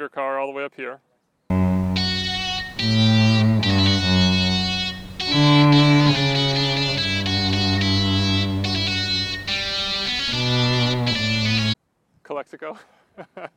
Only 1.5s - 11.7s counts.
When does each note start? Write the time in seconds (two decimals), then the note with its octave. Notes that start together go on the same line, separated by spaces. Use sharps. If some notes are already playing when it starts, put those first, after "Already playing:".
Already playing: F#2
1.97 F#4
2.80 A2 G4
3.63 G2 G4
3.71 F#4
3.79 E4
3.86 F#4
4.05 F#2
5.20 F#4
5.30 D3 E4
5.73 E4
6.00 B3
6.08 C#4
6.14 C#3 D4
6.35 F#4
6.57 D4
6.77 D4
6.98 G2 E4
7.26 F#4
7.53 F#4
7.82 E4
8.65 F#4
8.76 E4
8.87 F#4
9.48 G3
10.05 B3
10.19 C#4
10.32 B2 D4
11.08 E4
11.16 A2 D4
11.46 B3
11.58 C#4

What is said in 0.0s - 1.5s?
your car all the way up here.